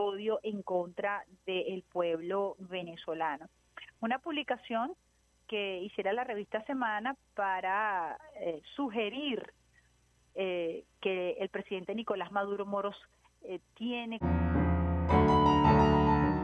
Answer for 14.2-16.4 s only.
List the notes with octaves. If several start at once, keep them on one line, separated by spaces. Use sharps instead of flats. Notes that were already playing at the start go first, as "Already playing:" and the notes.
Already playing: E2 C#3 F3 A#5
E2 C#3 F3
D2 D3 F#3 B5
B5
A#5
D2 D3 F#3 A5
A#5
B5
A5
D#3 F#3